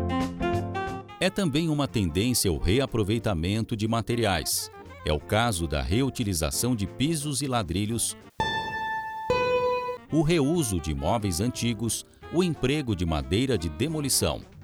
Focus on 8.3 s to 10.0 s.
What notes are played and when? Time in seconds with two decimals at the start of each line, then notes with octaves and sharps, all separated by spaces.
8.40 A5
9.30 B4